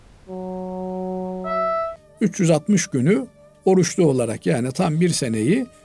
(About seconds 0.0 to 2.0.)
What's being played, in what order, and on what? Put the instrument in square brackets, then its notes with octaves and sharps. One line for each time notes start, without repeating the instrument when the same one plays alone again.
[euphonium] F#3
[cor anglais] E5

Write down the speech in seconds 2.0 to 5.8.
360 günü oruçlu olarak yani tam bir seneyi